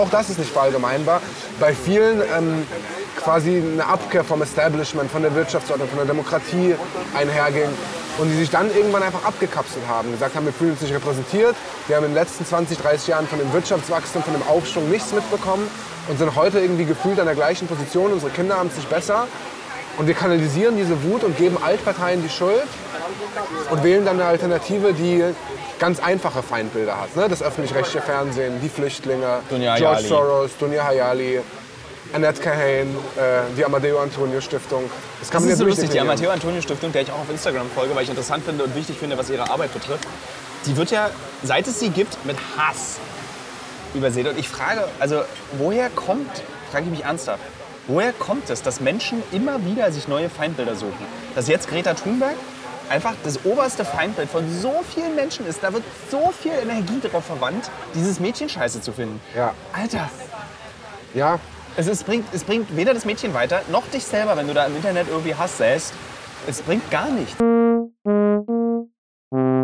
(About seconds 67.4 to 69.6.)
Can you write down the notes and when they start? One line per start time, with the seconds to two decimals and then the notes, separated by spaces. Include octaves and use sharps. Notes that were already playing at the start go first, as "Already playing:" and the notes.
Already playing: A#3
68.06 G#3
68.48 A#3
69.33 C3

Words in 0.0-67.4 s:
auch das ist nicht verallgemeinbar, bei vielen ähm, quasi eine Abkehr vom Establishment, von der Wirtschaftsordnung, von der Demokratie einherging. Und die sich dann irgendwann einfach abgekapselt haben, gesagt haben, wir fühlen uns nicht repräsentiert. Wir haben in den letzten 20, 30 Jahren von dem Wirtschaftswachstum, von dem Aufschwung nichts mitbekommen und sind heute irgendwie gefühlt an der gleichen Position. Unsere Kinder haben es nicht besser. Und wir kanalisieren diese Wut und geben Altparteien die Schuld und wählen dann eine Alternative, die ganz einfache Feindbilder hat. Ne? Das öffentlich-rechtliche Fernsehen, die Flüchtlinge, Dunja George. Soros, Dunja Hayali, Annette Cahain, äh, die Amadeo Antonio Stiftung. Das kann Das man ist so lustig, die durchdeklinieren. Amateo Antonio Stiftung, der ich auch auf Instagram folge, weil ich interessant finde und wichtig finde, was ihre Arbeit betrifft. Die wird ja, seit es sie gibt, mit Hass übersehen. Und ich frage, also woher kommt, frage ich mich ernsthaft, woher kommt es, dass Menschen immer wieder sich neue Feindbilder suchen? Dass jetzt Greta Thunberg einfach das oberste Feindbild von so vielen Menschen ist. Da wird so viel Energie darauf verwandt, dieses Mädchen scheiße zu finden. Ja. Alter, Ja, es, ist, bringt, es bringt weder das Mädchen weiter, noch dich selber, wenn du da im Internet irgendwie Hass säst. Es bringt gar nichts.